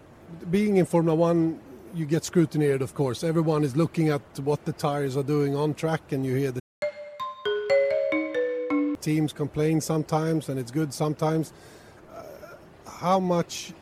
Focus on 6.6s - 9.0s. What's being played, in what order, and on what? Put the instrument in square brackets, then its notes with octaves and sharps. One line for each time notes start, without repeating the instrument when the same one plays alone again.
[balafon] D5
C6
G#4
C#5
D#5
D#4
B4
D4